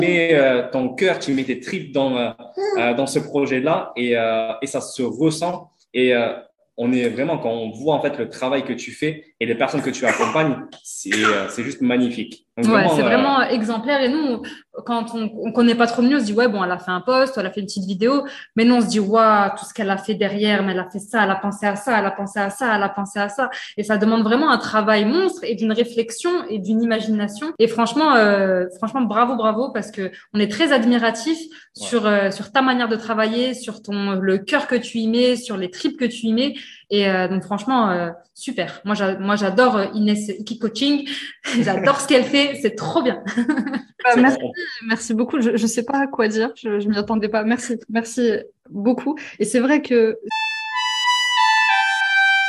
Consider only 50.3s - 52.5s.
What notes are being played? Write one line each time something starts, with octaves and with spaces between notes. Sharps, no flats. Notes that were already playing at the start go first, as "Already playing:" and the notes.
Already playing: A5
B5
B5
A5
G5
G5